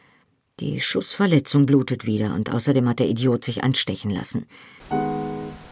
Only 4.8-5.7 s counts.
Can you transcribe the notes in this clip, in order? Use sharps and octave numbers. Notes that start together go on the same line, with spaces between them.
D#3 G#3 B3 F#5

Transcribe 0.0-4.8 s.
Die Schussverletzung blutet wieder und außerdem hat der Idiot sich anstechen lassen.